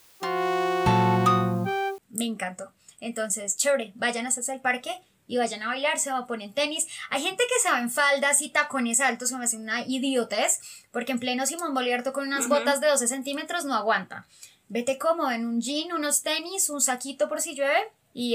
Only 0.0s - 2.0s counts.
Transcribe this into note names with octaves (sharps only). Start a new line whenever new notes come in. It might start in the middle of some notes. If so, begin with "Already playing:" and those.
F3 F4 F#4
A#2 F#3 A4
D#6
G4 G5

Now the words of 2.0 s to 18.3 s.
me encantó. Entonces, chévere, vayan a salsa al parque y vayan a bailar, se va a poner tenis. Hay gente que se va en faldas y tacones altos, me hace una idiotez, porque en pleno Simón Bolívar con unas botas de 12 centímetros no aguanta. Vete cómodo en un jean, unos tenis, un saquito por si llueve y